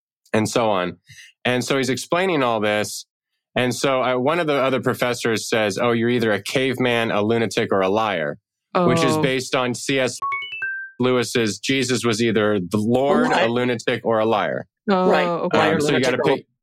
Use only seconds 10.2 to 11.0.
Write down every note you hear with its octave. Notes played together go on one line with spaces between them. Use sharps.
C#6
C#7
F#7
E7
G6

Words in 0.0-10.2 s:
and so on. And so he's explaining all this. And so uh, one of the other professors says, "Oh, you're either a caveman, a lunatic, or a liar," Oh, which is based on C.S.